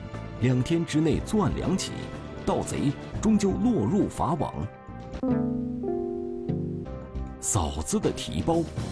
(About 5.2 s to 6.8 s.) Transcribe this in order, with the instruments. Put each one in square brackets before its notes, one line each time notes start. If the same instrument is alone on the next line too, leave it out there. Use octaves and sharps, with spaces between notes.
[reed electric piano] C4
[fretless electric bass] E2 D3 A3 [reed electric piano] B3
[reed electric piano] G4
F4
[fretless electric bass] G2 D3 F3 B3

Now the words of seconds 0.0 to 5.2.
两天之内作案两起。盗贼终究落入法网。